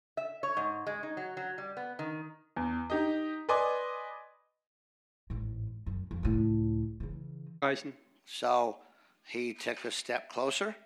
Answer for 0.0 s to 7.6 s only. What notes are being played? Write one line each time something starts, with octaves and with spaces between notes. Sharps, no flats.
E5
C#5
G#2
G#3
D#4
F#3
F#3
G3
B3
D#3
E2
D#4 G4 D#5
B4 D5 D#5 G#5 C6 D6
A1 G#2
F#2
F2
C#2 A2
C#3 E3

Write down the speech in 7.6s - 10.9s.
reichen. So he took a step closer.